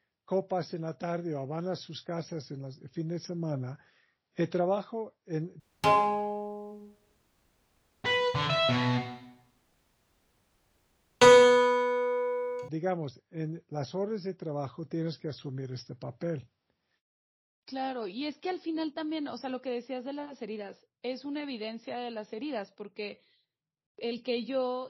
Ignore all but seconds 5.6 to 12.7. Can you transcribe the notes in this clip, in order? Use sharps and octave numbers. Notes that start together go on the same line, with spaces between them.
G#3
B4
D3
E5
B2
B3